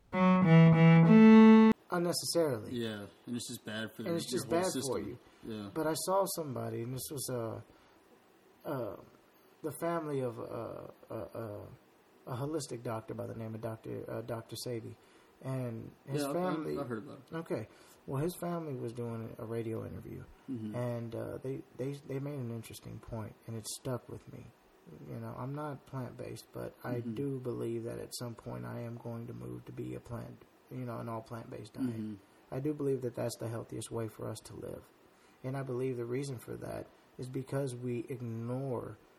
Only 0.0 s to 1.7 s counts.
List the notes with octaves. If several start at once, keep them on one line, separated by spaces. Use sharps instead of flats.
F#3
E3
E3
A3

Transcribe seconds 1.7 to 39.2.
unnecessarily Yeah. And it's just bad for the and it's just whole bad system. for you Yeah. but i saw somebody and this was uh, uh, the family of uh, uh, uh, a holistic doctor by the name of dr uh, dr Sebi and his yeah, family. I've, I've heard about it. Okay, well, his family was doing a radio interview, Mhm. and uh, they they they made an interesting point, and it stuck with me. You know, I'm not plant based, but I Mhm. do believe that at some point I am going to move to be a plant, you know, an all plant based diet. Mhm. I do believe that that's the healthiest way for us to live. And I believe the reason for that is because we ignore